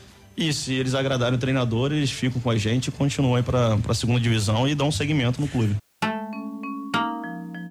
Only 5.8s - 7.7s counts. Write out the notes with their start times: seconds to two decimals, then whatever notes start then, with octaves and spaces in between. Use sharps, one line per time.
6.02 G#3 A3
6.33 C#4
6.63 C#4
6.94 A#3 D#4
7.24 F3
7.55 F3